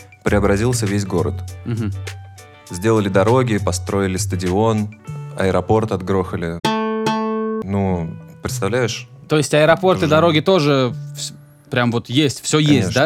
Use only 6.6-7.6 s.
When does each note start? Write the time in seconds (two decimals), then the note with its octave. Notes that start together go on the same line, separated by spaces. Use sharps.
6.65 A3
7.06 A3